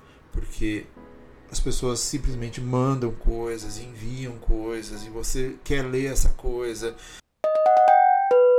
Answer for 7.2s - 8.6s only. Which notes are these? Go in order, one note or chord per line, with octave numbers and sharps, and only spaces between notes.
D#5
D#5
F#5
F#5
G5
B4